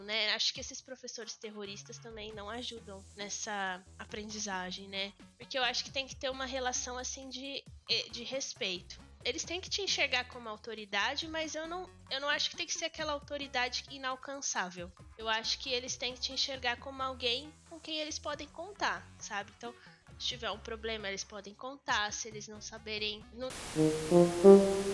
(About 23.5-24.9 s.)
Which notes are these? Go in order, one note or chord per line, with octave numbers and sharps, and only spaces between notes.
D#3
F3
G3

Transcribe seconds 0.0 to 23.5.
né? Acho que esses professores terroristas também não ajudam nessa aprendizagem, né? Porque eu acho que tem que ter uma relação assim de, de respeito. Eles têm que te enxergar como autoridade, mas eu não, eu não acho que tem que ser aquela autoridade inalcançável. Eu acho que eles têm que te enxergar como alguém com quem eles podem contar, sabe? Então, se tiver um problema, eles podem contar. Se eles não saberem, não